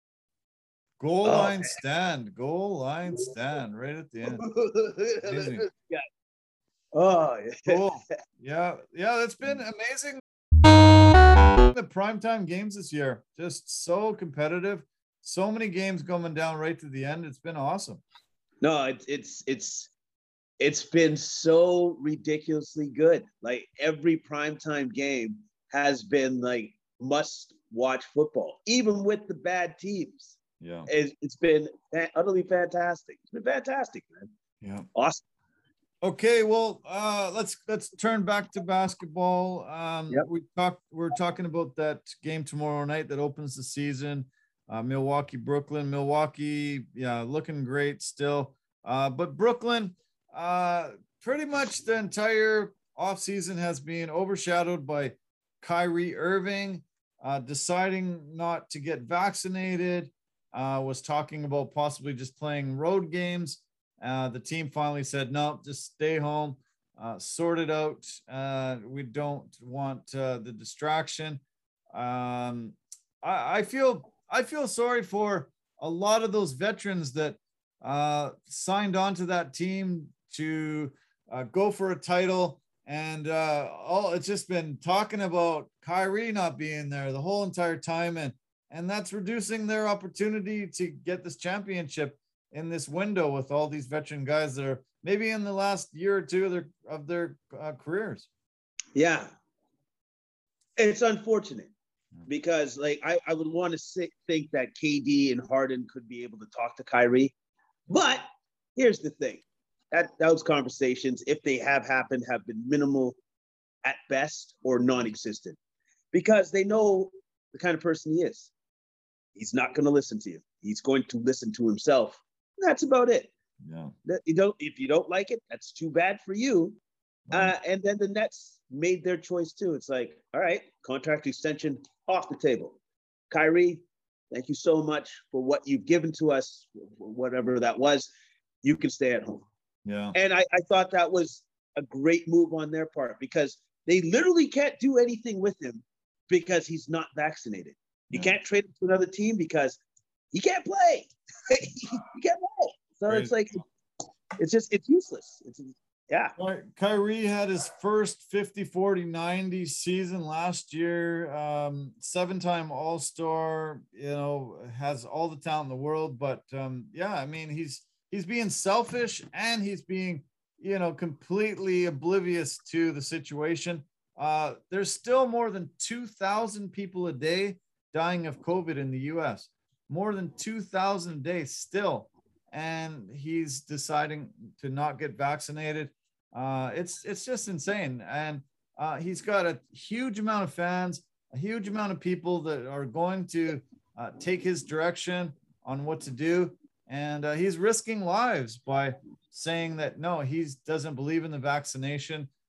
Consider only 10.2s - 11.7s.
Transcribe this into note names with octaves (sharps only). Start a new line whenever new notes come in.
D#2
G2 D#4
D2 F#4
G2
F1 B2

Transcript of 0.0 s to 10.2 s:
Goal Oh, line man. stand, goal line stand right at the end. Yeah. Oh yeah. Cool. Yeah, yeah, that's been amazing.